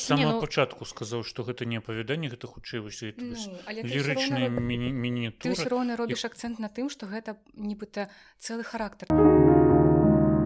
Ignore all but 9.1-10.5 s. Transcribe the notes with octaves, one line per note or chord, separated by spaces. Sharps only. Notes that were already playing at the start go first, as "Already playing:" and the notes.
Already playing: D#2 D#4
G#4
D#4 F#4
C#3
F4
D#2
G#3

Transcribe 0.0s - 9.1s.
сама ну... пачатку сказаў што гэта не апавяданне гэта хутчэй вось ну, лірычныя мінітуры ўсё роўна робіш акцэнт на тым што гэта нібыта цэлы характар